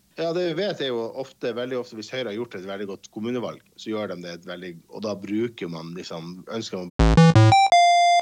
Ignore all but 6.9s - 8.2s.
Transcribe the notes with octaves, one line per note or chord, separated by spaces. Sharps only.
A1
E3
A2
G5
F5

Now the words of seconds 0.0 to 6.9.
Ja, det vi vet er jo ofte, veldig ofte Hvis Høyre har gjort et veldig godt kommunevalg, så gjør de det et veldig Og da bruker man liksom, ønsker man